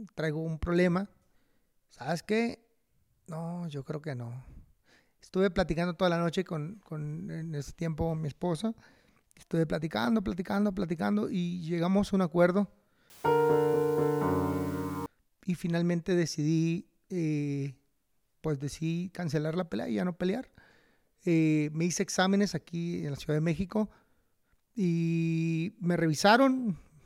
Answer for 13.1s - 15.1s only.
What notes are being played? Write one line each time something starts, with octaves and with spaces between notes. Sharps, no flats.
D3 A#4
D3
D3
D3
F#2